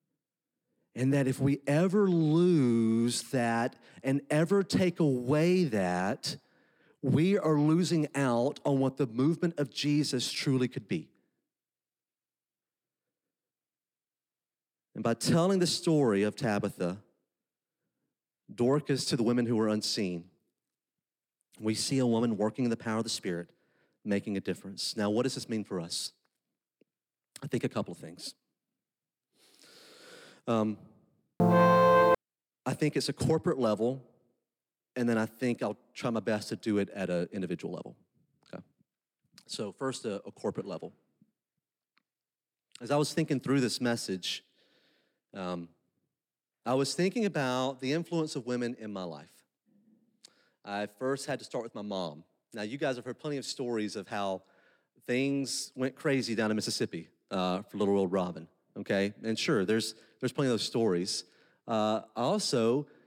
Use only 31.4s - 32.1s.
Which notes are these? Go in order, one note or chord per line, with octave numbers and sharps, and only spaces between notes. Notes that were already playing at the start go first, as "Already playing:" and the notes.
Already playing: A2 F3 A3
C5